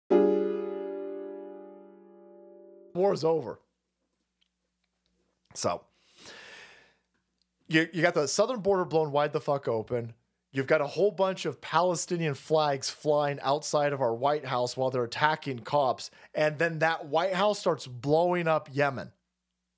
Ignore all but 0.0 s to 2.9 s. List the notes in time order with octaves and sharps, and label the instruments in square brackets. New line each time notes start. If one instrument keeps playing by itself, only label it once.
[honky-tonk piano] G3 D4 F4 G#4